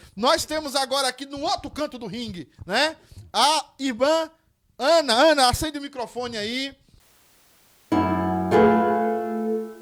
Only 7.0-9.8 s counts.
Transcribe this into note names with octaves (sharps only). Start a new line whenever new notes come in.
F#2 E4
A3 F4 G#4 B4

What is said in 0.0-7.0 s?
Nós temos agora aqui no outro canto do ringue, né? A irmã Ana. Ana, acende o microfone aí.